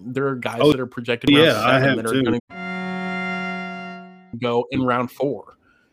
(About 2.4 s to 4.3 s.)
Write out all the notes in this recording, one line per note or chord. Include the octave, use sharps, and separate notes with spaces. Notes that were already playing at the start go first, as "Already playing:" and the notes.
F#3 F5